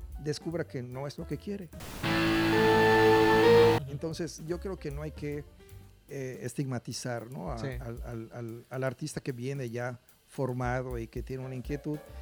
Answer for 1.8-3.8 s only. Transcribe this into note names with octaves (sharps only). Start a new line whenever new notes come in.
A2 E3
A4
A4
A#4